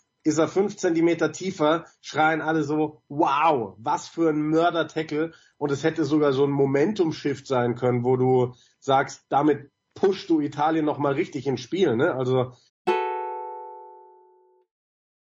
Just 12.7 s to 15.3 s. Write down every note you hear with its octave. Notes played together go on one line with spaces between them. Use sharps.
F#4 G#4 A4 B4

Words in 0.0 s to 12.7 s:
Ist er fünf Zentimeter tiefer, schreien alle so, wow, was für ein Mörder-Tackle. Und es hätte sogar so ein Momentum-Shift sein können, wo du sagst, damit pushst du Italien nochmal richtig ins Spiel. Ne? Also